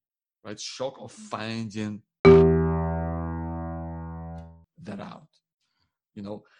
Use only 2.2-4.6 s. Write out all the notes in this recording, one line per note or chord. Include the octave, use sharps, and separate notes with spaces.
E2 G4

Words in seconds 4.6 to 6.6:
that out. You know,